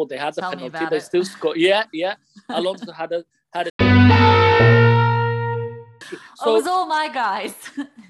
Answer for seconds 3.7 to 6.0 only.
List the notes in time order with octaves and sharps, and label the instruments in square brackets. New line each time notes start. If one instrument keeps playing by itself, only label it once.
[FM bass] G2 [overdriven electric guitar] B3
[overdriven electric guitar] A#4 A5
[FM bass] A#2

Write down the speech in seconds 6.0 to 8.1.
So, oh, it was all my guys